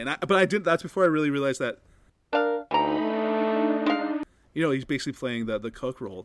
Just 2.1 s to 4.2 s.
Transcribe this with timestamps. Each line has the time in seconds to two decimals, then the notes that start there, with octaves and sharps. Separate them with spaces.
2.33 D4 A#4 F5
2.71 D2 E3 D#4 A#5 B5
3.00 A3 D4 D#4
3.86 G#3 F5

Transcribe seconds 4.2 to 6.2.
you know, he's basically playing the the Cook role.